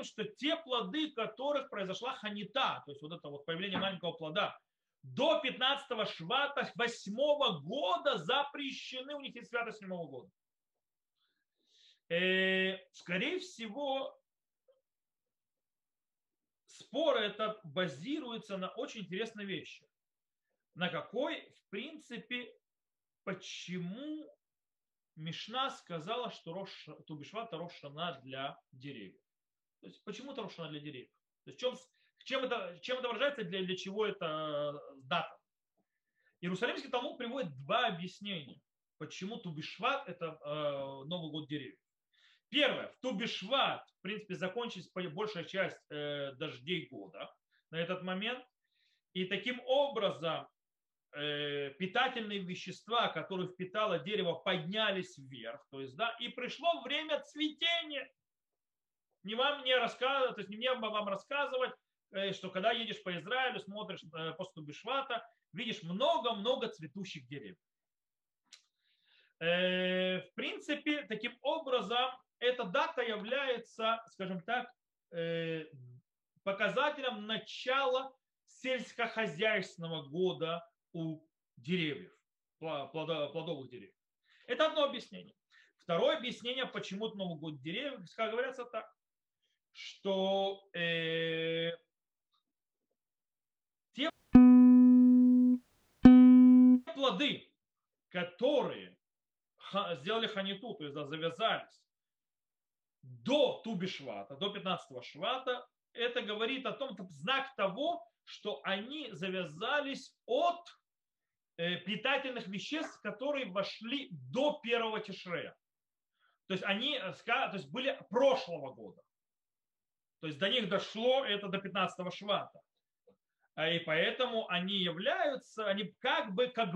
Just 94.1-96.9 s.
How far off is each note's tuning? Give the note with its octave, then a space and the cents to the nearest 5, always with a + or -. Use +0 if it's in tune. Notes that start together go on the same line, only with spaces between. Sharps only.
B3 +20
B3 +35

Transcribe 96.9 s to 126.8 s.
плоды, которые сделали ханиту, то есть завязались до Туби Швата, до 15 Швата, это говорит о том, знак того, что они завязались от Э, питательных веществ, которые вошли до первого тишрея. То есть они э, то есть были прошлого года. То есть до них дошло это до 15 швата. А И поэтому они являются, они как бы, как